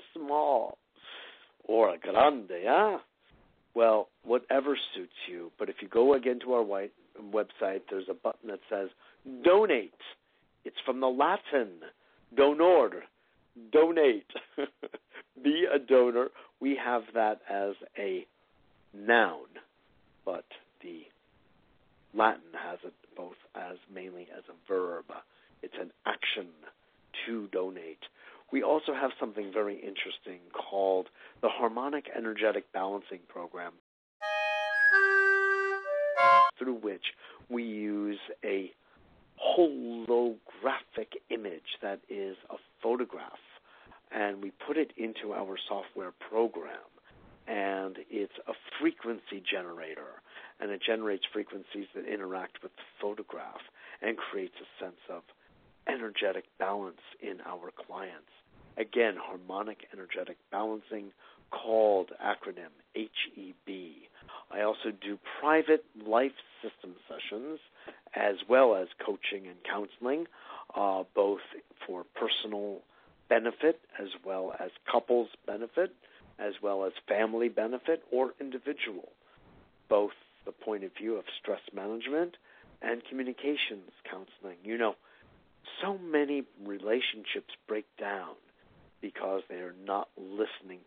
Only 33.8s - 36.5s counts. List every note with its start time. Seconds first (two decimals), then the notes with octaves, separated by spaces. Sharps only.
34.22 D#5 G#5
34.71 G#6
34.92 G4 G6
35.86 D5
36.17 C#5 F5 C6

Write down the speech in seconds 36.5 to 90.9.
through which we use a holographic image that is a photograph, and we put it into our software program. And it's a frequency generator, and it generates frequencies that interact with the photograph and creates a sense of energetic balance in our clients. Again, harmonic energetic balancing, called acronym HEB. I also do private life system sessions as well as coaching and counseling, uh, both for personal benefit as well as couples benefit, as well as family benefit or individual, both the point of view of stress management and communications counseling. You know, so many relationships break down because they are not listening